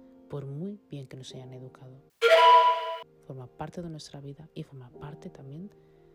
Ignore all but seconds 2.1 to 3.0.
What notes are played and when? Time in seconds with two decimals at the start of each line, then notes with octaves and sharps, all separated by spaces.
2.22 A#4
2.29 E5
2.36 B5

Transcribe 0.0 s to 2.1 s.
por muy bien que nos hayan educado.